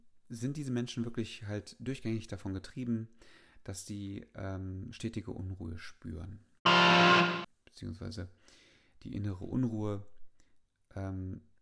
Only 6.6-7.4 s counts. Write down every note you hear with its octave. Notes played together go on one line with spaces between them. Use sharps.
F3 G3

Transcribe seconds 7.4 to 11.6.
beziehungsweise die innere Unruhe ähm,